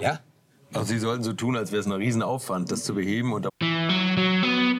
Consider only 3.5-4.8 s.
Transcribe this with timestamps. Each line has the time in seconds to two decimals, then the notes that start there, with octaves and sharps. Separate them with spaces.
3.62 E3
3.89 F#3
4.17 F#3
4.43 B3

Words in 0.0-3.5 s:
ja? Also Sie sollten so tun, als wäre es ein Riesenaufwand, das zu beheben und da